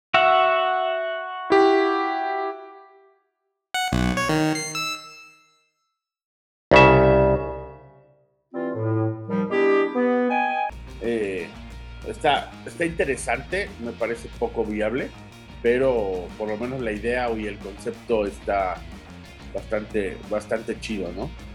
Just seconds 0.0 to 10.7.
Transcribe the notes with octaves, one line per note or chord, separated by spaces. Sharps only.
F#4 E5 F#5
E4 G4
F#5
B1
C#5
D#3
C7
E6
C2 C#3 E5
E3 G3 C4 F4
A2
D#2 F3 G3
G3 G#3 B3 D4 E4 G4
B3
D#5 G5 G#5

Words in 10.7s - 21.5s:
eh, está, está interesante, me parece poco viable, pero por lo menos la idea y el concepto está bastante, bastante chido, ¿no?